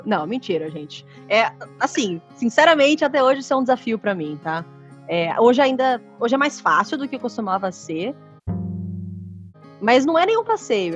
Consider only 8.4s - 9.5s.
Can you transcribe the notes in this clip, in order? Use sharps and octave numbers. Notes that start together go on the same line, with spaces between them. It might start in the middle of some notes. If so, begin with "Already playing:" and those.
G2 F3 G3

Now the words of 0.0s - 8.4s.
Não, mentira, gente. É assim, sinceramente, até hoje isso é um desafio para mim, tá? É, hoje ainda, hoje é mais fácil do que costumava ser,